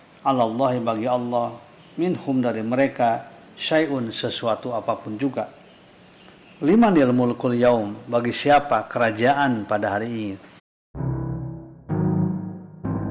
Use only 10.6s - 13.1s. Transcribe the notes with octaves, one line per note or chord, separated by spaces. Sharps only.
C2 C3 E3
G#2 D#3 F#3
G#1 G#2 E3 C4